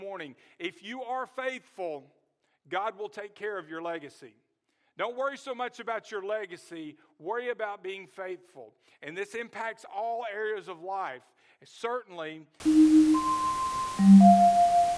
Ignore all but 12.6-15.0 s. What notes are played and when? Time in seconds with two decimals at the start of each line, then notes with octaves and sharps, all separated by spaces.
12.65 D#4
13.14 C6
13.99 G3
14.20 F5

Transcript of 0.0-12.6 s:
morning. If you are faithful, God will take care of your legacy. Don't worry so much about your legacy, worry about being faithful. And this impacts all areas of life, certainly